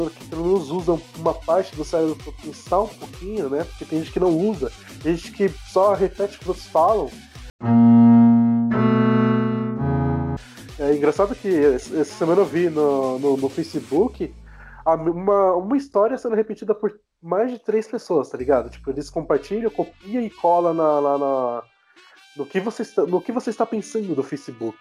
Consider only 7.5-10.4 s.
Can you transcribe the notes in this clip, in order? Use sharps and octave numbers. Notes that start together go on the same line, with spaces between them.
A#2 A#3
B2 A3
E2 C#3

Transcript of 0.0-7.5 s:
menos, que pelo menos usa uma parte do cérebro pra pensar um pouquinho, né? Porque tem gente que não usa, tem gente que só repete o que os outros falam.